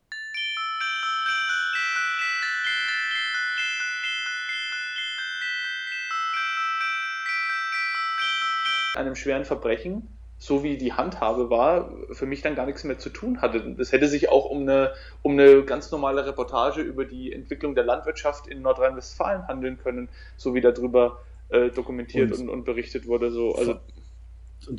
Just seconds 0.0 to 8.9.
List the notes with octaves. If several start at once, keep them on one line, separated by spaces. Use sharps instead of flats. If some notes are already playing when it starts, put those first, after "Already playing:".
A6
D7 G7
E6
G6 D7 F#7
E6
G6 D7 F#7
F#6
B6 E7
F#6
B6 E7
A6
C7 G7
A6
C7 G7
F#6
C7 E7 G7
F#6
C7 E7 G7
F#6
C7 G7
F#6
C7 G7
G6
B6 E7
G6
B6 E7
E6
G6 D7
E6
G6 D7
G6
B6 D7
G6
B6 D7
E6
G6 D7 G7
E6
G6 D7 G7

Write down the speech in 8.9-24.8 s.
einem schweren Verbrechen, so wie die Handhabe war, für mich dann gar nichts mehr zu tun hatte. Das hätte sich auch um eine, um eine ganz normale Reportage über die Entwicklung der Landwirtschaft in Nordrhein-Westfalen handeln können, so wie darüber äh, dokumentiert Und- und, und berichtet wurde. So, also und